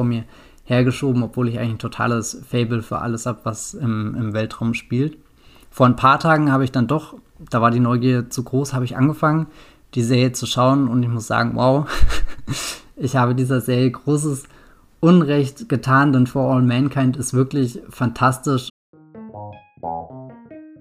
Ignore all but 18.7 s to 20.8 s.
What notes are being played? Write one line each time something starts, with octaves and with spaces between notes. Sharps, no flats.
D#3
A3
G#2
G#5
E2
C3
A#3
D#4